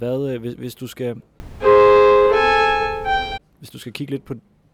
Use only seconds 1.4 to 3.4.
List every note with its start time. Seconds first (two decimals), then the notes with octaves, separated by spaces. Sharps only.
1.62 G#4 C5
2.32 A4 G#5
3.06 G5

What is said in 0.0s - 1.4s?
Hvad, øh, hvis, hvis, du skal,